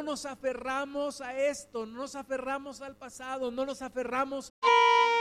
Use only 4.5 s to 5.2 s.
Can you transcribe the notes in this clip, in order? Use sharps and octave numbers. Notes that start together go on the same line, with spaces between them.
A#4 B5 C6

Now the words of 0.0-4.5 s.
nos aferramos a esto, no nos aferramos al pasado, no nos aferramos